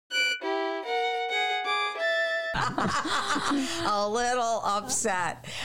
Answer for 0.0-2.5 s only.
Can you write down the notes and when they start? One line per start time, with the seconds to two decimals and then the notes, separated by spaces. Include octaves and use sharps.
0.12 F#6 D7
0.42 E4 G4
0.85 A#4 F#5
1.29 G#4 F#5
1.65 G#4 D6
1.97 E5 A6